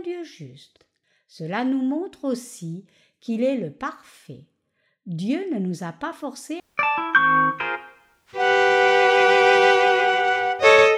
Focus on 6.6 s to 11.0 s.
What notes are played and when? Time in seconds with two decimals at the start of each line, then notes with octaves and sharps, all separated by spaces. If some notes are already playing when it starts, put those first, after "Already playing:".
6.79 D5 A5
6.98 E4
7.15 D#3 C4 C#6 G6
7.60 F4 G#4 A#4 C5
8.38 G4 B4 F#5
10.61 A4 C#5 D#5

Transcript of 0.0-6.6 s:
Dieu juste. Cela nous montre aussi qu'il est le parfait. Dieu ne nous a pas forcés